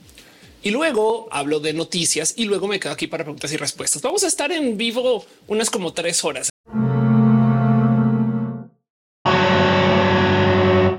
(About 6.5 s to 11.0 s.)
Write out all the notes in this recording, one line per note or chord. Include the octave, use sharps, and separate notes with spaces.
C3 E3 F#3 A3 A#3
G2 F#3